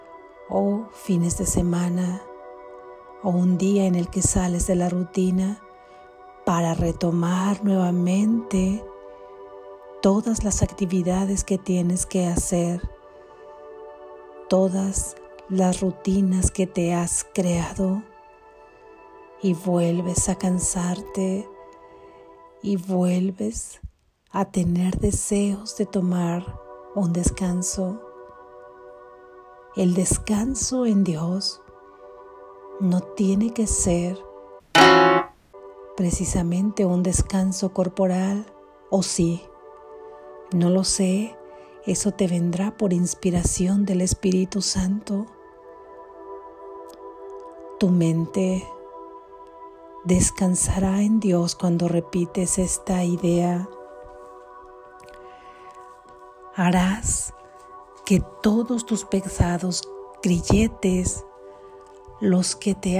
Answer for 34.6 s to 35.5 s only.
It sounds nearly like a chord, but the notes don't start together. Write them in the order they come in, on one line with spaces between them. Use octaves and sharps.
E3 C#4 F#4 F3